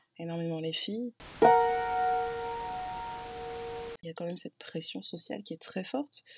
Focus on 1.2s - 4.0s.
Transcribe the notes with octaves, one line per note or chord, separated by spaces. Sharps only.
A#4 F#5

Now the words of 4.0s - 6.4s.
Il y a quand même cette pression sociale qui est très forte